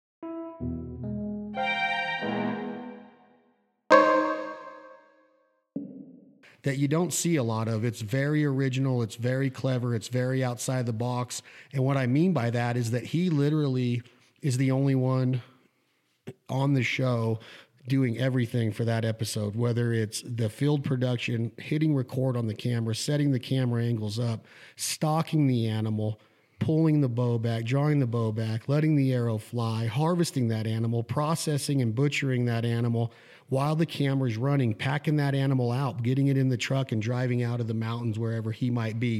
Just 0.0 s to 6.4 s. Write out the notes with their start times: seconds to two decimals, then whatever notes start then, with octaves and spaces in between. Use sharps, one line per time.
0.23 E4
0.60 E2 B2
1.03 G#3
1.57 C5 F5 G5 A#5
2.22 E2 A#2 G#3 A#3
3.91 D#4 C5 C#5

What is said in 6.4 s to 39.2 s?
that you don't see a lot of. It's very original, it's very clever, it's very outside the box. And what I mean by that is that he literally is the only one on the show doing everything for that episode, whether it's the field production, hitting record on the camera, setting the camera angles up, stalking the animal, pulling the bow back, drawing the bow back, letting the arrow fly, harvesting that animal, processing and butchering that animal while the camera's running, packing that animal out, getting it in the truck and driving out of the mountains wherever he might be.